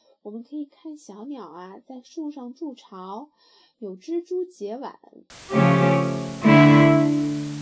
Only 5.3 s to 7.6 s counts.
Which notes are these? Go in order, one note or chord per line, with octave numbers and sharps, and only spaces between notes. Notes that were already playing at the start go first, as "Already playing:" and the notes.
C#3 F3 A3 C#4 G4
D3 A3 E4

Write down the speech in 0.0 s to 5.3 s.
我们可以看小鸟啊在树上筑巢，有蜘蛛结网，